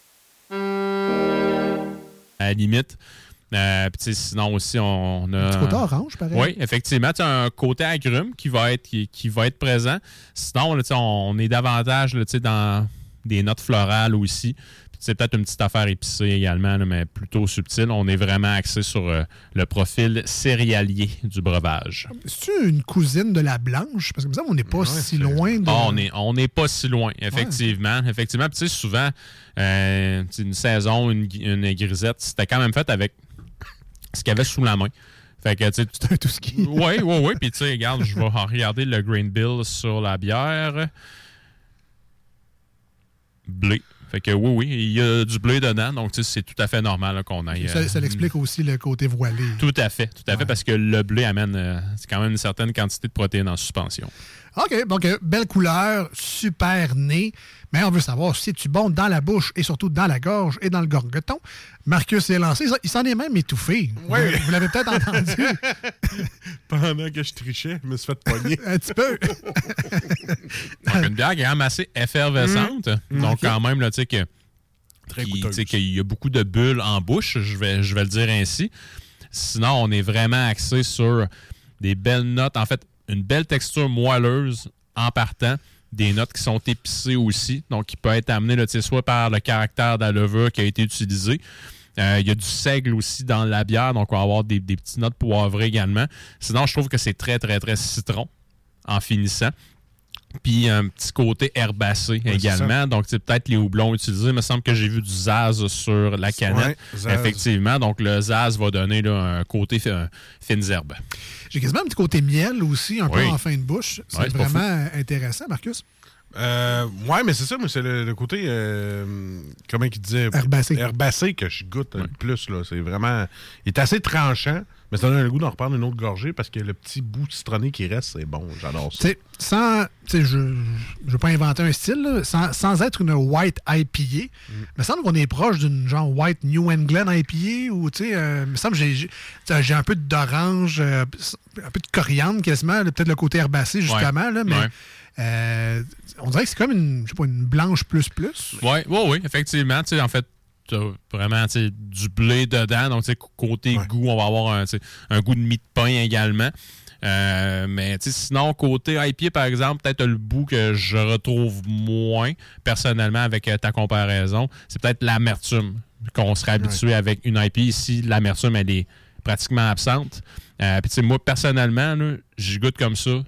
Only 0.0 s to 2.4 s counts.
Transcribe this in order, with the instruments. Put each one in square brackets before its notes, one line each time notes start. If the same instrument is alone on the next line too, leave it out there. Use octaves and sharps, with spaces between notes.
[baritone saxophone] G3
[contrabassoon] D#2